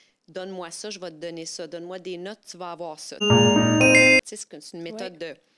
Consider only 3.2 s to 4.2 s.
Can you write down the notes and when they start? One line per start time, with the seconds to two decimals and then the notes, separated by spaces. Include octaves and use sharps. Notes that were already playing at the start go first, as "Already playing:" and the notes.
Already playing: G#3 F7
3.30 A#2
3.56 D#4
3.80 C4 D#7
3.95 C7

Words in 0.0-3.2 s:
Donne-moi ça, je vais te donner ça. Donne-moi des notes, tu vas avoir ça.